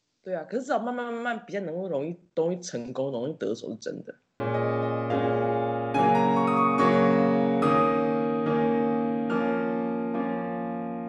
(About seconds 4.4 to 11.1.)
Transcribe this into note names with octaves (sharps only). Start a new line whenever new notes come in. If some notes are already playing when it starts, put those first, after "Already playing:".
Already playing: A#2 G#3 C#4
D#5
D#5
A#2 G#3 C#4 F5
C#3 F#3 A#3 G#5
A#5
C#6
D#6
C#6
C#3 F#3 A#3 C#6
D#3 A#3 C#4 D#6
D#3 A#3 C#4
F3 A#3 C#4 F6
F3 A#3 C#4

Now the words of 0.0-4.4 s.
对啊，可是至少慢慢慢慢比较能够容易容易成功，容易得手是真的。